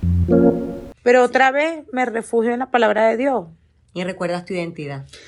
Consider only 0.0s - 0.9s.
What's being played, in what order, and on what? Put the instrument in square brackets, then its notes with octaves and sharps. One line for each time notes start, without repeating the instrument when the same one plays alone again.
[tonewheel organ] F2
F3 A#3 C#4